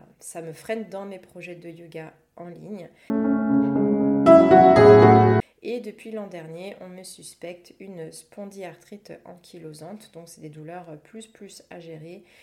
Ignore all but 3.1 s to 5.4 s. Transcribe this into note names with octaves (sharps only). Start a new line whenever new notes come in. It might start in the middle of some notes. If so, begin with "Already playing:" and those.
Already playing: A3 C#4
C#4
C#3
G#3
C#3
F#3 E4
F#3 F#4
A2 G#4
A3 F#4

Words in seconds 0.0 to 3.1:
ça me freine dans mes projets de yoga en ligne.